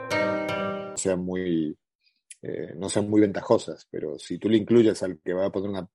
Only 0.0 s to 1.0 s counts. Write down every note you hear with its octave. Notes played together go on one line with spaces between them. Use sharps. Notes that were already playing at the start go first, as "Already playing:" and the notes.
Already playing: A#2 C4
G3 D#4
G3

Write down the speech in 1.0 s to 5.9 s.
sean muy no sean muy ventajosas, pero si tú le incluyes al que va a poner una,